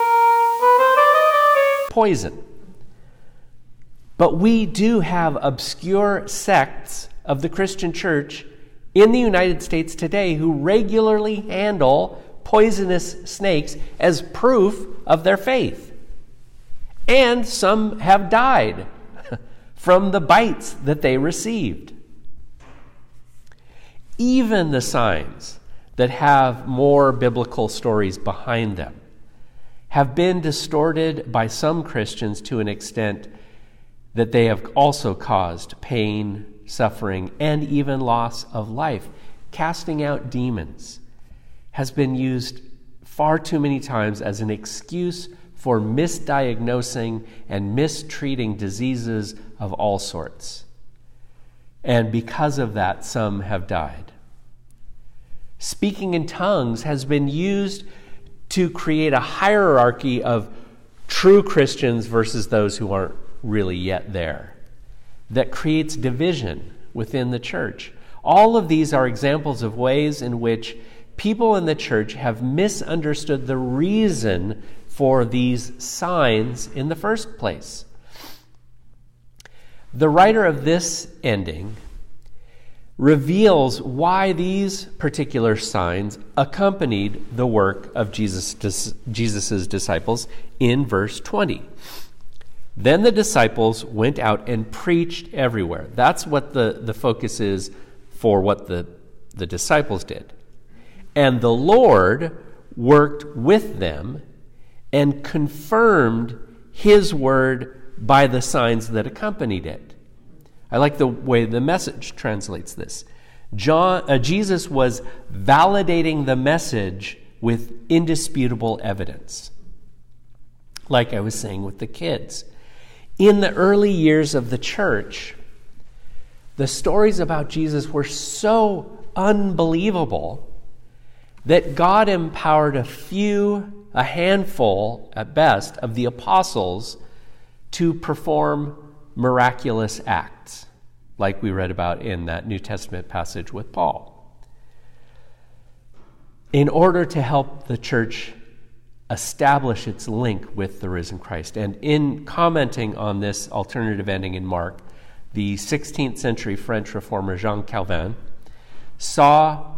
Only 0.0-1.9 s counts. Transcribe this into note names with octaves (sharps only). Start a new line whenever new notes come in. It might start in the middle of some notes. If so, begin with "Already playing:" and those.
Already playing: A#4
B4
C5
D5
D#5
D5
C#5